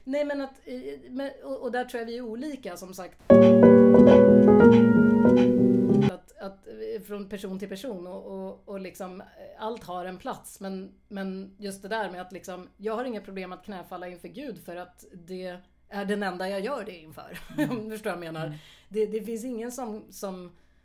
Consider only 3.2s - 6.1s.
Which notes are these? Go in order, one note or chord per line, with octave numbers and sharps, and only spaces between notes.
A#2 G3 C#5
A#2 G3 B4
B2 G#3 B4
C#5
B4
B2 G#3
G#4
A#2 G#3 A#4
A#2 G#3
B2 G3 B4
B2 G3
C#3 G#3 G4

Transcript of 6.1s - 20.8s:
Att, att från person till person och, och, och liksom allt har en plats. Men, men just det där med att liksom... Jag har inga problem att knäfalla inför Gud för att det är den enda jag gör det inför. Mm. Om du förstår vad jag menar. Mm. Det, det finns ingen som, som